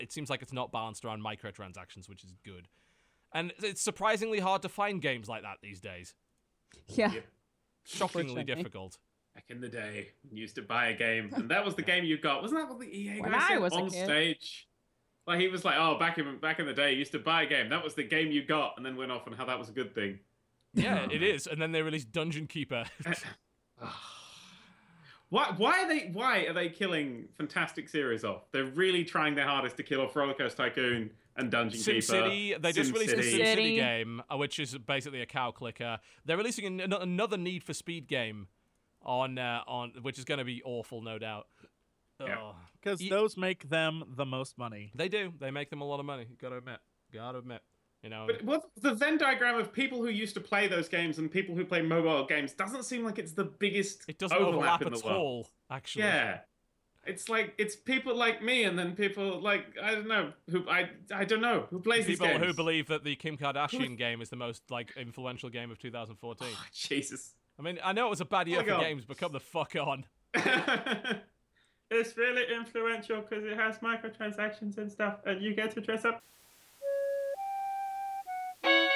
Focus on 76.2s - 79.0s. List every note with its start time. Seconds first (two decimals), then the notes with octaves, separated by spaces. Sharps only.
76.83 C#5
77.37 G5
78.26 F#5
78.64 E4 C#5 F#5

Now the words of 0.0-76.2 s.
it seems like it's not balanced around microtransactions, which is good. And it's surprisingly hard to find games like that these days. yeah. Shockingly difficult. Back in the day, you used to buy a game, and that was the game you got. Wasn't that what the EA When guy I said was on stage? Like he was like, "Oh, back in back in the day, you used to buy a game. That was the game you got," and then went off on how that was a good thing. Yeah, it is. And then they released Dungeon Keeper. Ah. Why? Why are they? Why are they killing fantastic series off? They're really trying their hardest to kill off Roller Coaster Tycoon and Dungeon Sim Keeper. City, they just released a SimCity. Sim City City. game, uh, which is basically a cow clicker. They're releasing an- an- another Need for Speed game on uh, on which is going to be awful, no doubt. Yeah. Because Ye- those make them the most money. They do. They make them a lot of money. Gotta admit. Gotta admit. You know. But what the Venn diagram of people who used to play those games and people who play mobile games doesn't seem like it's the biggest it doesn't overlap overlap in at world. all. Actually. Yeah. It's like it's people like me and then people like I don't know who I I don't know who plays People these games. who believe that the Kim Kardashian game is the most like influential game of 2014. Jesus. I mean, I know it was a bad oh year my for God. games, but come the fuck on. it's really influential because it has microtransactions and stuff, and you get to dress up,